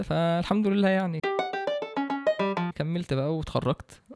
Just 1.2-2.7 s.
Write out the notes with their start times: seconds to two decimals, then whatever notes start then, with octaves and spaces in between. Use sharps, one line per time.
1.23 G4
1.39 F#5
1.53 G4
1.67 D5
1.82 A4
1.97 C#4
2.10 C#4
2.27 D#5
2.39 G3
2.57 F3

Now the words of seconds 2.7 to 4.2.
كملت بقى واتخرجت.